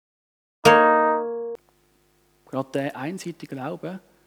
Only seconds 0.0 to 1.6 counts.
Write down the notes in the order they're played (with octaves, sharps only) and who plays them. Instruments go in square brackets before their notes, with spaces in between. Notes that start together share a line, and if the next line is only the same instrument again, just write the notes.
[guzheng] A#3 C#5 [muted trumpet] D#4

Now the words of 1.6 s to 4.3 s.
Gerade der einseitige Glaube